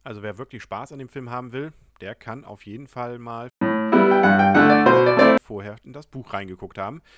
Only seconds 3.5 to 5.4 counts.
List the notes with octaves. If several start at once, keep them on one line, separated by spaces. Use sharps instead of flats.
A2
G3 B3 E4
G5
G2 F#5
G5
D3 A3 F#5
D5
B2 C5
D5
A3 C4 E4 D5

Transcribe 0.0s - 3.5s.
Also wer wirklich Spaß an dem Film haben will, der kann auf jeden Fall mal